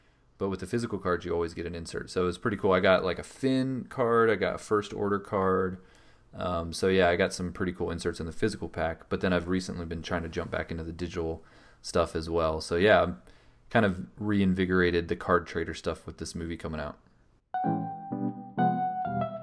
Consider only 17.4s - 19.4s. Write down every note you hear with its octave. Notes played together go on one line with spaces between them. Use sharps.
F#5
A2 E3 G#3 C#4 G5
B2 G3 B3 D4
C3 F3 G#3 B3 F#5
E2 B2 G3 F5
E5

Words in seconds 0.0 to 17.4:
But with the physical cards, you always get an insert. So it was pretty cool. I got like a Finn card, I got a First Order card. Um, so yeah, I got some pretty cool inserts in the physical pack. But then I've recently been trying to jump back into the digital stuff as well. So yeah, kind of reinvigorated the card trader stuff with this movie coming out.